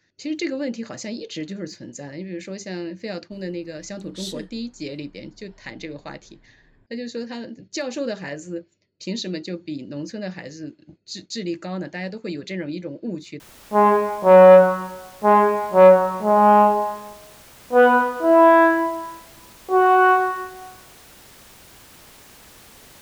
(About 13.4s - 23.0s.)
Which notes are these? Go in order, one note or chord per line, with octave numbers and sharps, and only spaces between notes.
G#3
F#3
G#3
F#3
G#3
B3
E4
F#4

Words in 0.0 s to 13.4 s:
其实这个问题好像一直就是存在的。你比如说，像费孝通的那个《乡土中国》第一节里边就谈这个话题，他就说他教授的孩子。凭什么就比农村的孩子智智力高呢？大家都会有这种一种误区。